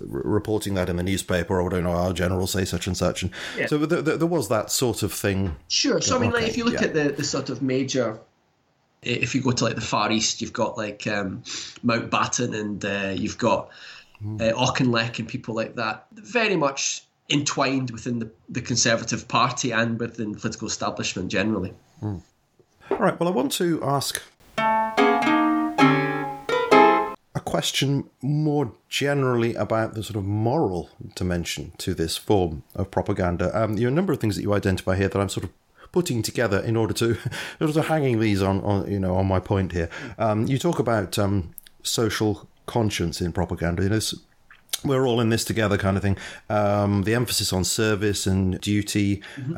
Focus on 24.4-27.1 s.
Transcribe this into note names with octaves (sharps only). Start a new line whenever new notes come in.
A3
A#3 B3 C#4 G#4
A#3 D#4
D3 C4 C#4 G4 C#5 G#5
A#4 B4
G3 C4 E4 G#4 A4 C5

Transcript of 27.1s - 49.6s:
a question more generally about the sort of moral dimension to this form of propaganda. Um, you know, a number of things that you identify here that I'm sort of putting together in order to sort of hanging these on, on you know on my point here. Um, you talk about um, social conscience in propaganda. You know, we're all in this together kind of thing. Um, the emphasis on service and duty. Mm-hmm.